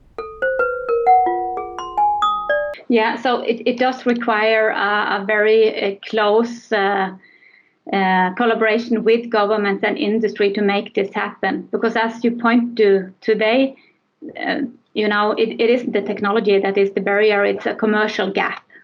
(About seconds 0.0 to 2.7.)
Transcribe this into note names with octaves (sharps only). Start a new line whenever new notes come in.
A4
C5
B4
A#4
F#5
F4
G#4
C6
G#5
D#6
D5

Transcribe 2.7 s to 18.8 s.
Yeah, so it, it does require a, a very uh, close. Uh, uh, collaboration with governments and industry to make this happen. Because as you point to today, uh, you know, it, it isn't the technology that is the barrier, it's a commercial gap.